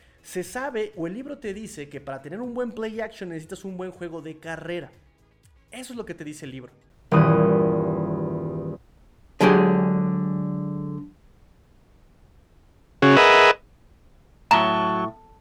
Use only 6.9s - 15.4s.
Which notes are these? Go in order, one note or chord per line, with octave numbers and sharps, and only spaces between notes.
D#1 E2 G2 D#6 F#6
D3 F#3 G#3 G4 G#4
C#3 C#4 F#4 G#4
G#4 A#4 B4 D#5 E5 F#5
A2 F#3 A5 A#5 C#6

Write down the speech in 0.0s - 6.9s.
Se sabe, o el libro te dice, que para tener un buen play action necesitas un buen juego de carrera. Eso es lo que te dice el libro.